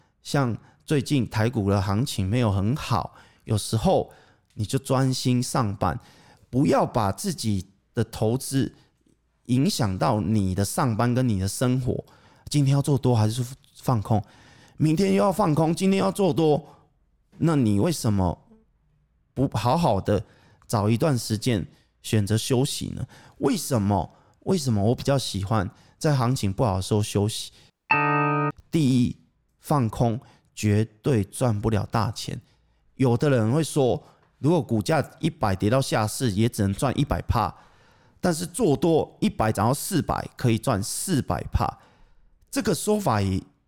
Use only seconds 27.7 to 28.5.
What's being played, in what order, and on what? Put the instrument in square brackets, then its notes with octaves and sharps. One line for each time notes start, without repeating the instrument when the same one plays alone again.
[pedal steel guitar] D3 D#4 A5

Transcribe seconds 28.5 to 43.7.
第一，放空绝对赚不了大钱。有的人会说，如果股价一百跌到下市，也只能赚一百帕。但是做多一百涨到四百，可以赚四百帕。这个说法也